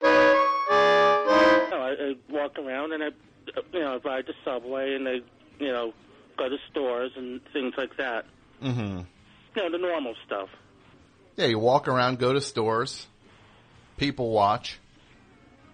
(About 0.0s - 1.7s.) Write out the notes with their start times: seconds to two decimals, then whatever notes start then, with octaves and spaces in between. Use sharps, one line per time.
0.04 D#4 B4 C#5
0.34 C#6
0.69 G#4 D5
1.27 D#4 E4 C5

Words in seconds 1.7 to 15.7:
I, I walk around and I, you know, ride the subway and I, you know, go to stores and things like that. Mm-hmm. You know, the normal stuff. Yeah, you walk around, go to stores, people watch.